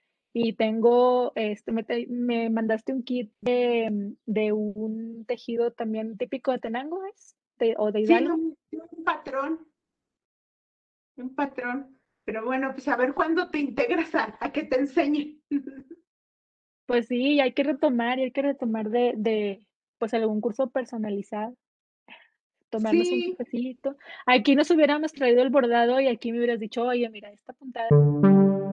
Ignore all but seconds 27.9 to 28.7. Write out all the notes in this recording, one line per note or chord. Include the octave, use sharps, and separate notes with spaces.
D3
G3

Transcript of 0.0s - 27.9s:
y tengo, este, me, me mandaste un kit de, de, un tejido también típico de Tenango, ¿es? o de Hidalgo. Sí, un patrón un patrón. Pero bueno, pues a ver cuándo te integras a, que te enseñe. Pues sí, hay que retomar, y hay que retomar de, de pues algún curso personalizado. Tomarnos un cafecito. Aquí nos hubiéramos traído el bordado y aquí me hubieras dicho, oye, mira, esta puntada